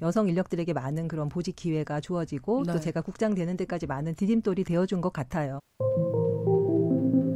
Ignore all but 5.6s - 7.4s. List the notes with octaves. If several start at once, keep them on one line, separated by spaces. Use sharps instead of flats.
A2 C5
E3
A2 A#4
E3
A2 G4
E3
E4
A2
C4
E3
A2 C4